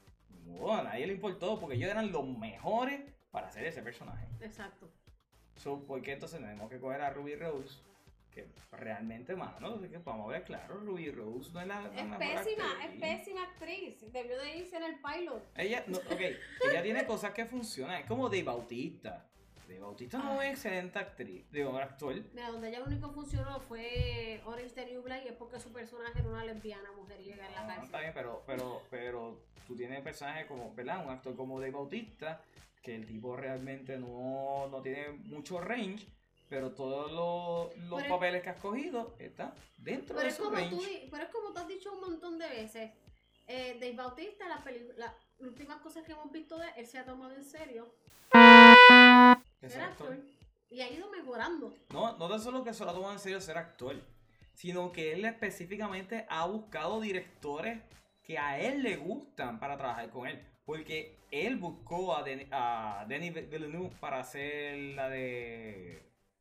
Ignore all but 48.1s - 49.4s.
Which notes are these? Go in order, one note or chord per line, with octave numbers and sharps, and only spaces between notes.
A#3 B4
B3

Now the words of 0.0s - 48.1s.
No, a nadie le importó porque ellos eran los mejores para hacer ese personaje. Exacto. So, ¿Por qué entonces tenemos que coger a Ruby Rose? Que realmente, mano, que vamos a ver claro, Ruby Rose no es la. Es pésima, es pésima actriz. Debió de irse en el pilot. Ella, no, ok, ella tiene cosas que funcionan. Es como de Bautista. De Bautista no es excelente actriz, digo, actor. Mira, donde ella lo único funcionó fue Orange the New Black y es porque su personaje era una lesbiana mujer y llega en la cárcel. está bien, pero, pero, pero tú tienes personajes como, ¿verdad? Un actor como de Bautista que el tipo realmente no, no tiene mucho range, pero todos los, papeles que has cogido están dentro de su range. Tú, pero es como tú has dicho un montón de veces, eh, Dave Bautista, las la, últimas cosas que hemos visto de él, se ha tomado en serio